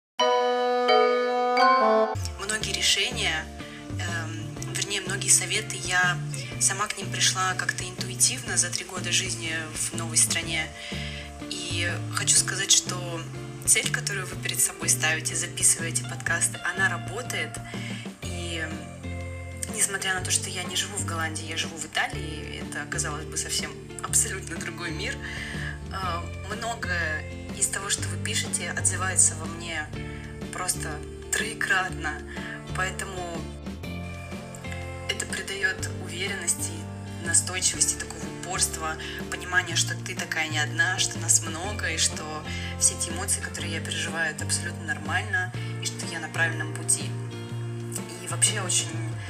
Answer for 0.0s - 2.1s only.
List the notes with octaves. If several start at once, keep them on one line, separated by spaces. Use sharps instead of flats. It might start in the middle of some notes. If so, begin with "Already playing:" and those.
B3 D#5 F#5 B5
A4 D#5 F#5
C4 F#5 C6 F#6
A3